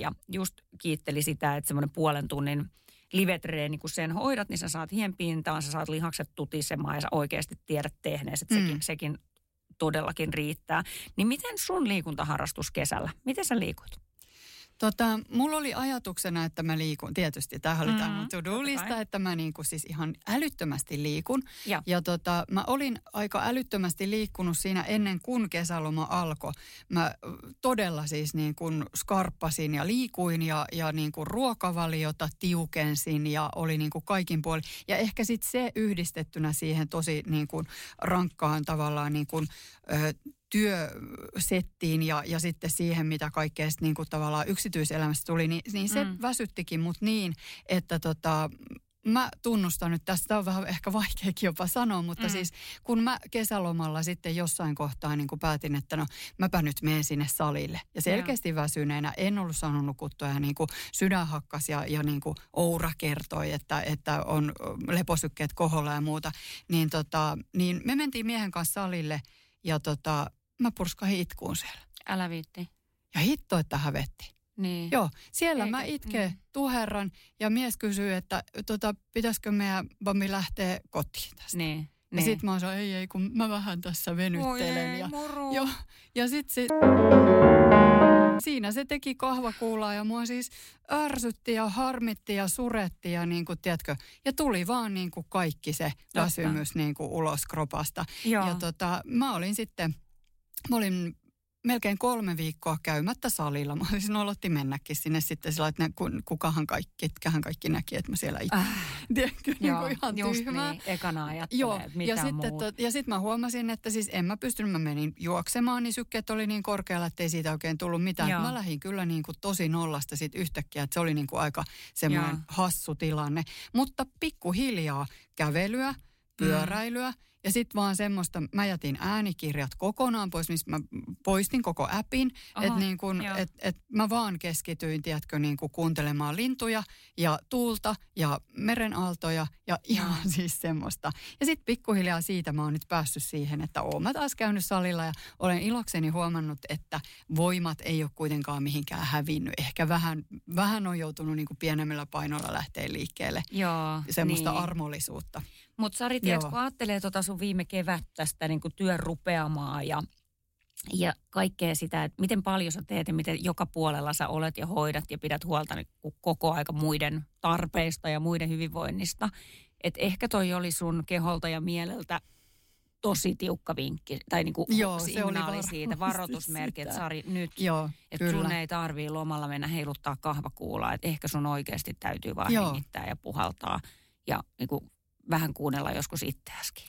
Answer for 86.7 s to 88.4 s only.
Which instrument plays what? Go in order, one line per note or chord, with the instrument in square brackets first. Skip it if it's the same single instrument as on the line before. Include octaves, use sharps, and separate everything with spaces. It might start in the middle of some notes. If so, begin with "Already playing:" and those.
Already playing: [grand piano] D#4
[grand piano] F#2 [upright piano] G#3 C4
[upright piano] A3 C#4
[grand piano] F#2 [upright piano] G#3 C4
[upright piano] F#3 A3
[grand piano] D#2
G#3
D#4